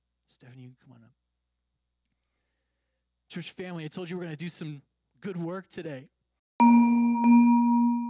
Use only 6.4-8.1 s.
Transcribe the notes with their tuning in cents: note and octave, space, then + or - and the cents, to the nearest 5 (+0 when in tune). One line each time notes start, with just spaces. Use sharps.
A#3 +25
A#3 +35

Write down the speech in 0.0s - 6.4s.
Stephanie, you come on up. Church family, I told you we're going to do some good work today,